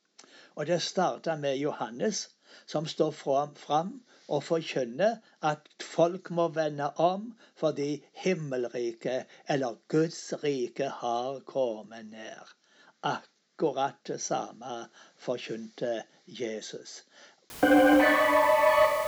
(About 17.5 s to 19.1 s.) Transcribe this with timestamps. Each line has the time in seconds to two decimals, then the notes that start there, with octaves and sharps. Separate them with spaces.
17.63 D4 C5 F#5 G5
18.00 D5 D#5 A5 B5 C#6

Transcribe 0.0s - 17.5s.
Og det starta med Johannes, som står fram og forkynner at folk må vende om fordi himmelriket, eller Guds rike, har kommet ned. Akkurat det samme forkynte Jesus.